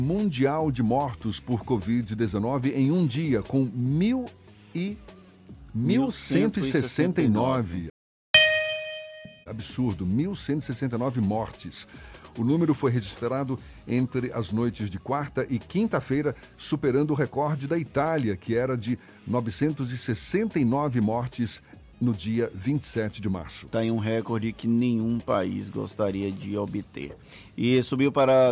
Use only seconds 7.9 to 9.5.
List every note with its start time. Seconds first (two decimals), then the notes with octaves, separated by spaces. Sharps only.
8.34 D#5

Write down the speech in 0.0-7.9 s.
mundial de mortos por Covid-19 em um dia, com mil e 1.169,